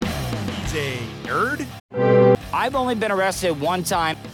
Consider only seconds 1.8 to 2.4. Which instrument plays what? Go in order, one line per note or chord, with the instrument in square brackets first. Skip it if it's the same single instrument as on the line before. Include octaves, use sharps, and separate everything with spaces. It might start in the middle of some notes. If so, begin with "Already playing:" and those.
[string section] B2 G3 C4 G4 [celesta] B4
[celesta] A4
B4